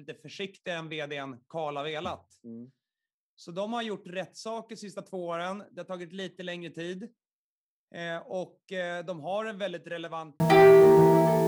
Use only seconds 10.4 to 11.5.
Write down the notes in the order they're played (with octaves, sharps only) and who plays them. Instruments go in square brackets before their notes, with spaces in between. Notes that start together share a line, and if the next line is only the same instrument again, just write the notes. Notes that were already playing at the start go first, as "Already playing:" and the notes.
Already playing: [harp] E3 A#3
[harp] E4 [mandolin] G4
[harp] A4
A#3
E3
E4
A4